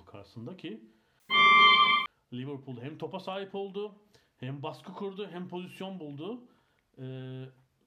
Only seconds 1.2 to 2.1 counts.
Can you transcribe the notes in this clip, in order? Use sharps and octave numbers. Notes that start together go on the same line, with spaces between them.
C6 D6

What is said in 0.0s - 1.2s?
karşısında ki